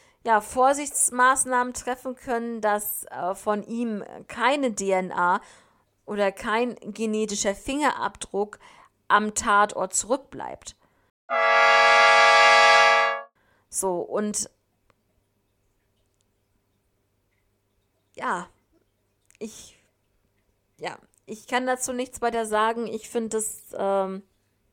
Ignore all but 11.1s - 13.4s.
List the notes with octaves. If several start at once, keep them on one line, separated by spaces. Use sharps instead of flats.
A#3 C#5 E5 F5 G#5 D6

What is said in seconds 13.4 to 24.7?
So, und ja, ich, ja, ich kann dazu nichts weiter sagen. Ich finde es, ähm,